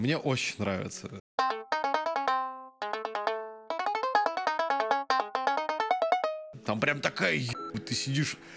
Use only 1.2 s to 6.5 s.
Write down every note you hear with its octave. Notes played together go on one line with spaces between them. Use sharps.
C4
A3
D#4
C#4
D#4
E4
C#4
C4
G#3
A3
A3
G#3
A3
E4
F#4
G#4
A4
C5
G#4
E4
F#4
D#4
E4
C#4
A3
C#4
C4
G#3
C4
C#4
D#4
D#4
A4
F#5
E5
F#5
D#5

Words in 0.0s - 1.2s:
Мне очень нравится.